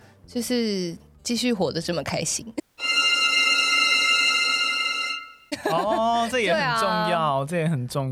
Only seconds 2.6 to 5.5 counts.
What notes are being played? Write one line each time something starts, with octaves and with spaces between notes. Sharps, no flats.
E6 F6 C7